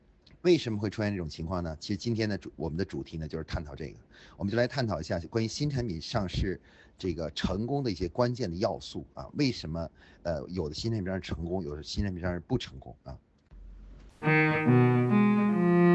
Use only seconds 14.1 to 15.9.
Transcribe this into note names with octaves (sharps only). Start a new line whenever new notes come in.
D#3
B2
G#3
F3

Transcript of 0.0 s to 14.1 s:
为什么会出现这种情况呢？其实今天的主我们的主题呢就是探讨这个，我们就来探讨一下关于新产品上市这个成功的一些关键的要素啊，为什么呃有的新产品上市成功，有的新产品上市不成功啊？